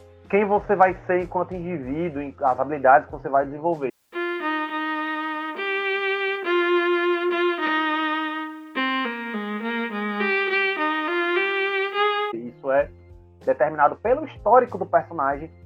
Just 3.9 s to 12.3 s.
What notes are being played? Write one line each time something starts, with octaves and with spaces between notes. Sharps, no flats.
F4
D#4
D#4
G4
F4
F4
D#4
C4
A#3
G#3
A#3
G#3
G4
G4
D#4
F4
G4
G#4